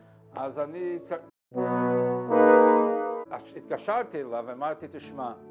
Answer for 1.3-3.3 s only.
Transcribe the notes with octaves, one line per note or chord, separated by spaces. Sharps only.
B2 F#3 B3
A#3 D#4 G#4 B4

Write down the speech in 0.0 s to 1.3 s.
אז אני